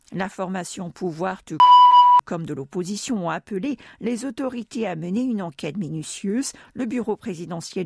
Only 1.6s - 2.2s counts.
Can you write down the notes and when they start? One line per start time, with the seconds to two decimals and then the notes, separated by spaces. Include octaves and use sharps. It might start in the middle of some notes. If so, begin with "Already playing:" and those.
Already playing: B5
1.90 B5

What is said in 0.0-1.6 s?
La formation pouvoir tout